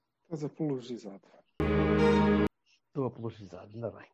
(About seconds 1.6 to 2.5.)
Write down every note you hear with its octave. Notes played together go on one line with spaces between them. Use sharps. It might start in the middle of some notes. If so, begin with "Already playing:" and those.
Already playing: D#2 D#3 G#3
A#4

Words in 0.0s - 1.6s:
Estás apologizado.